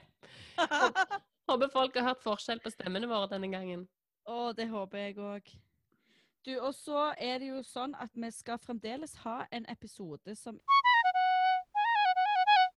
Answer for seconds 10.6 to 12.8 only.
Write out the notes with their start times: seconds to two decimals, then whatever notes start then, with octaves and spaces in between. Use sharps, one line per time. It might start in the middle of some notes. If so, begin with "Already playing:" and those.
10.68 C#6
10.84 B5
10.94 A#5
11.04 F#5
11.14 F#5
11.75 G#5
11.85 A#5
11.95 G#5
12.05 F#5
12.16 F#5
12.26 G#5
12.36 F#5
12.46 G#5
12.56 F#5